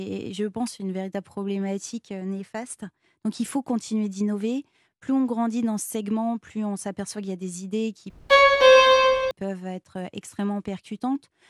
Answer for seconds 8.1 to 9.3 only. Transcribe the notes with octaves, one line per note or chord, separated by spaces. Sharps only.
C#5
C5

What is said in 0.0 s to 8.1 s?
je pense, une véritable problématique néfaste. Donc, il faut continuer d'innover. Plus on grandit dans ce segment, plus on s'aperçoit qu'il y a des idées qui